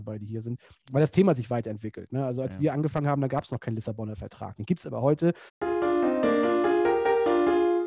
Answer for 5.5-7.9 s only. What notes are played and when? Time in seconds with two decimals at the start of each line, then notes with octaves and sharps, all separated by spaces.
5.61 F4 G#4
5.82 D4 F4
6.02 C4 D#4
6.23 A#3 D4
6.43 D4 F4
6.64 F4 G#4
6.85 G4 A#4
7.05 G4 A#4
7.26 D4 F4
7.47 F4 G#4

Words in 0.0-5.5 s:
beide hier sind, weil das Thema sich weiterentwickelt. Ne? Also als ja. wir angefangen haben, da gab es noch keinen Lissabonner Vertrag. Den gibt es aber heute,